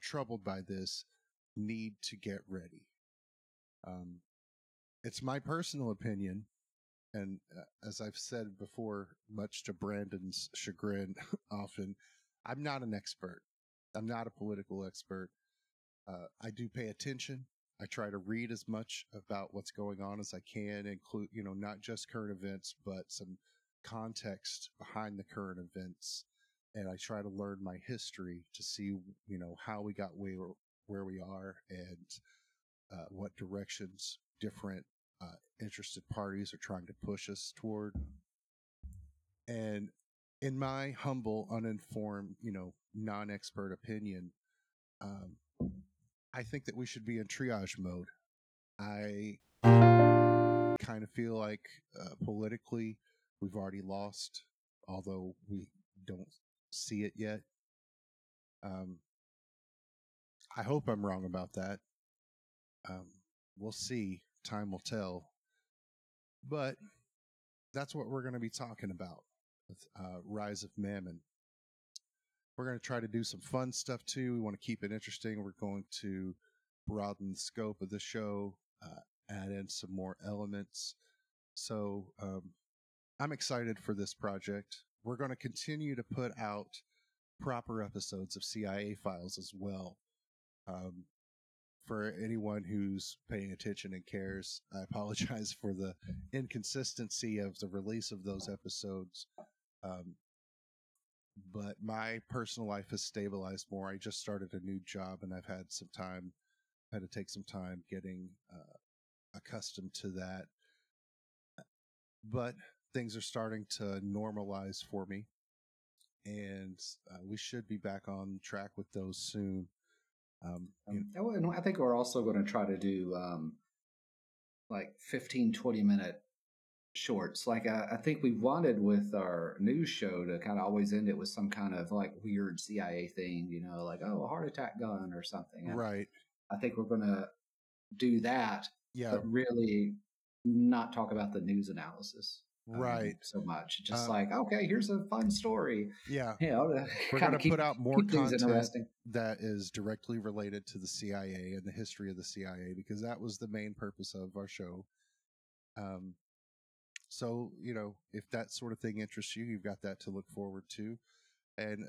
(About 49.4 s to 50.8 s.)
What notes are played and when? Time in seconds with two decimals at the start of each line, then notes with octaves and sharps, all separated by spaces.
49.64 A#2 G4
49.81 F4
49.99 D4